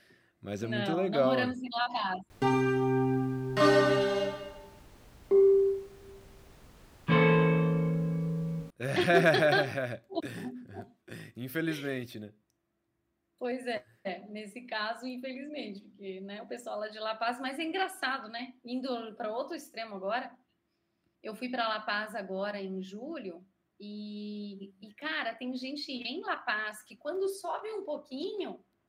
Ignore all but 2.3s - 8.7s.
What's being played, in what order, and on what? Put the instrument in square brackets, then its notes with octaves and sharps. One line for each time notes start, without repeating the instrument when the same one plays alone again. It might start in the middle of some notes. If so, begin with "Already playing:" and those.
[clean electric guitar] C3 [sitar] G4
[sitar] G3 D4
[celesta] G4
[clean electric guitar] E3 A#3 C#4 A4 C5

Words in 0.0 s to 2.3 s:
Mas é não, muito legal. Não moramos em La Paz.